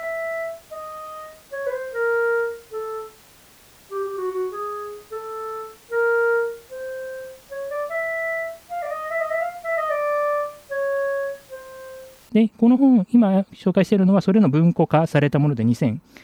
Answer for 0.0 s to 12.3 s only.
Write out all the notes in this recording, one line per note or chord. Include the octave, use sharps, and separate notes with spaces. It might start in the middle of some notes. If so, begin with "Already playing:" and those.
Already playing: E5
D#5
C#5
B4
C5
A#4
A4
G4
G4
F#4
F#4
G#4
A4
A#4
C5
C#5
D5
E5
F5
D5
D#5
E5
D#5
E5
F5
E5
D#5
D5
C#5
C5